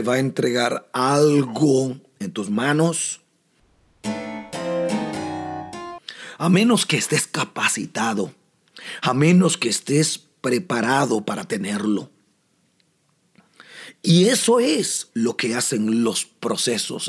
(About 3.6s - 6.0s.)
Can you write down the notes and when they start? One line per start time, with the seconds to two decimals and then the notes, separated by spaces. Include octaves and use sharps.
4.04 D#3 A3 D4 B4 C#5
4.53 F3 A#3 C4 E4 C5 D#5
4.89 D#3 G#3 A3 B3 D4 D#4
5.13 F#2 D#3 F#4 D5 G#5
5.73 F4